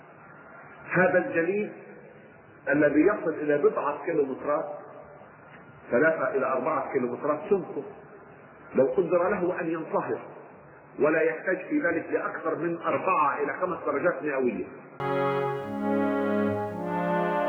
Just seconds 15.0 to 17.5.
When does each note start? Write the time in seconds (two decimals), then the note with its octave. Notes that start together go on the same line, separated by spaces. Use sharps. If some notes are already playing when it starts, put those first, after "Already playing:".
Already playing: C#3 F#3 C#4 G#4
15.60 G#2 G#3 C#4
16.69 F3 G#3 D4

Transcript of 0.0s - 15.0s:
هذا الجليد الذي يصل إلى بضعة كيلومترات ثلاثة إلى أربعة كيلومترات سمكه لو قدر له أن ينصهر ولا يحتاج في ذلك لأكثر من أربعة إلى خمس درجات مئوية.